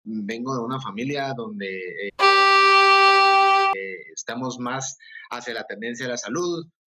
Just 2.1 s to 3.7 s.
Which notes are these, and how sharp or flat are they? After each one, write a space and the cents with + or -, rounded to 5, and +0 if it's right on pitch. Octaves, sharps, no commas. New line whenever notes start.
G4 -5